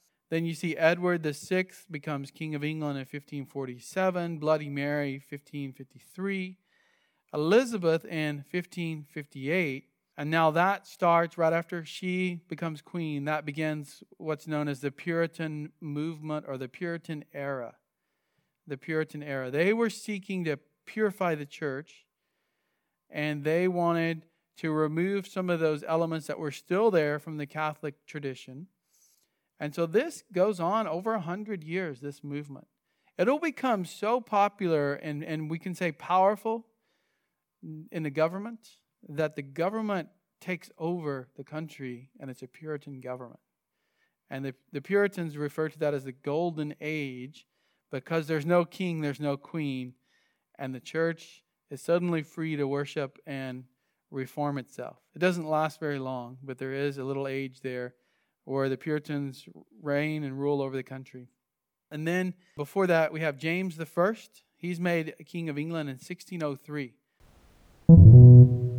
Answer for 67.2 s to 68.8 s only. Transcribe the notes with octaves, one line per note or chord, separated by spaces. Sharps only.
E3
F#2
A2
B2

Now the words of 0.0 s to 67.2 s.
Then you see Edward VI becomes King of England in 1547, Bloody Mary 1553, Elizabeth in 1558. And now that starts right after she becomes queen. That begins what's known as the Puritan movement or the Puritan era. The Puritan era. They were seeking to purify the church, and they wanted to remove some of those elements that were still there from the Catholic tradition and so this goes on over a hundred years, this movement. It'll become so popular and, and we can say powerful in the government that the government takes over the country and it's a Puritan government. And the, the Puritans refer to that as the golden age because there's no king, there's no queen, and the church is suddenly free to worship and reform itself. It doesn't last very long, but there is a little age there where the Puritans reign and rule over the country. And then before that, we have James the First. He's made king of England in 1603.